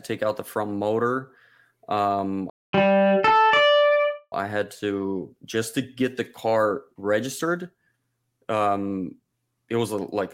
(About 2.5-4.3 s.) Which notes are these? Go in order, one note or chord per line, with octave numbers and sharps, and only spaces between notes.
G3
A4
D5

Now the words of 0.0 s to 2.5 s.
take out the front motor. Um,